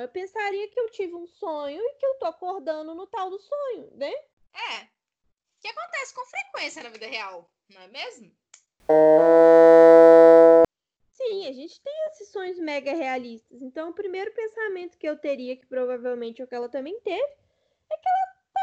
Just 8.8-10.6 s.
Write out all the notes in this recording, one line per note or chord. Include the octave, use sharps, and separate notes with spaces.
D#3
E3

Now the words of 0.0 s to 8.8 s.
Eu pensaria que eu tive um sonho e que eu tô acordando no tal do sonho, né? É. Que acontece com frequência na vida real, não é mesmo?